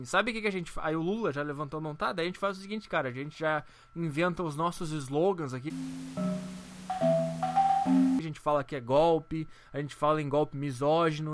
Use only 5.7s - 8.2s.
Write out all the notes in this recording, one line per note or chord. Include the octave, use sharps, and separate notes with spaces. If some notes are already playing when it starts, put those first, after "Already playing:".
Already playing: E3 C4
D#3 F#3 B3
F#5
E3 B3 E5
F#5
G5
F#5
F#3 C4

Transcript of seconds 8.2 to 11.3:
A gente fala que é golpe. A gente fala em golpe misógino.